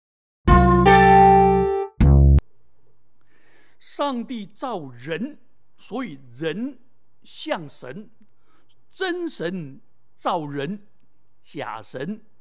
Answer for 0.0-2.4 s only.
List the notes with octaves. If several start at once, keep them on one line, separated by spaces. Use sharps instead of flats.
C2 F#3 F4
G4 A4
C#2